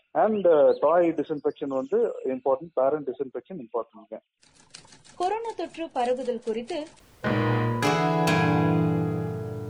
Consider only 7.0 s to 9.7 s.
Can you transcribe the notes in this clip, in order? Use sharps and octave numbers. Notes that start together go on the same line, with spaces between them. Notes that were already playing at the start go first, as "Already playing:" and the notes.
B1 A#2 G#3 B4
D3 E3 E4 F#4 G#4
G2 A#2 G#5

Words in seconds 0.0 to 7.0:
அண்ட் டாய் டிஸ்இன்ஃபெக்ஷன் வந்து இம்பார்ட்டன்ட் பேரண்ட் டிஸ்இன்ஃபெக்ஷன் இம்பார்ட்டன்ட்ங்க கொரோனா தொற்று பரவுதல் குறித்து